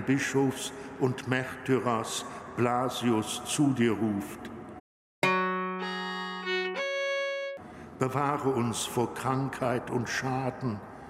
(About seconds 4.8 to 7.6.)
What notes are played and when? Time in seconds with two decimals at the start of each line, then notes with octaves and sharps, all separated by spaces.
5.23 F#3
5.79 G#4 A#5
6.44 F#4
6.76 C#5